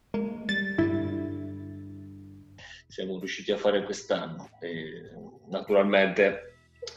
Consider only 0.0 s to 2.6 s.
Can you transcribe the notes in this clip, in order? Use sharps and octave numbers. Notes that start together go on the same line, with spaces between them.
G#3 A#3
G3 A6
G2 D3 G3 E4